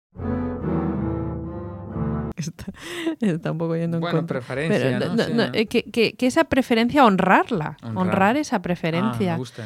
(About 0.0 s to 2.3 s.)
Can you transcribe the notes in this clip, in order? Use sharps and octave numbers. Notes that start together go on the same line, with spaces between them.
F1 F2 C#3 A3 B3
E2 D#3 E3 F#3 G3 A3
D#2 A2 C3 E3
G2 F3
D2 B2 E3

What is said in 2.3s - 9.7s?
que está, está un poco yendo en Bueno, contra. preferencia, Pero ¿no? Sí, ¿no? eh, que, que- que esa preferencia honrarla, Honrar. honrar, esa Ah, preferencia. me gusta